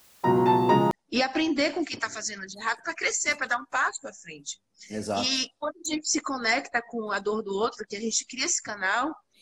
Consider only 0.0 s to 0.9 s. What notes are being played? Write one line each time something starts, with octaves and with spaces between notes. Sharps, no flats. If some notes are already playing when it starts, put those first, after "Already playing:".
C#2 B2 F#3 A#5
A5
C#3 F3 G#3 A#5